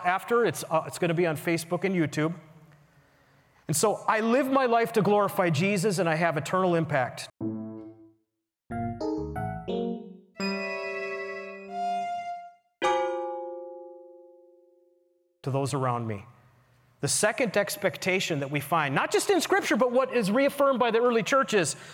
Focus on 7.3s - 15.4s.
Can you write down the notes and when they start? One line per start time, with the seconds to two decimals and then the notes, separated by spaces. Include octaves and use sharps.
7.41 A2
8.70 G1 A#2 F5
9.01 D#4 G#4 A4
9.17 D2 G#4
9.36 A1 E5 F#5
9.68 F#3 G#3 A#3
10.40 G3 C#5 E5 D#7
11.71 F5
12.82 F4 F#4 C5 G#5 D6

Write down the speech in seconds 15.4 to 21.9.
to those around me. The second expectation that we find, not just in Scripture, but what is reaffirmed by the early churches,